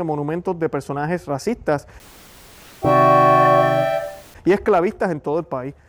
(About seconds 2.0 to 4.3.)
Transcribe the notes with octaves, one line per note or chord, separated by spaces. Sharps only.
C3 D#3 F#4 D5 E5 G5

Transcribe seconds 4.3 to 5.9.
y esclavistas en todo el país,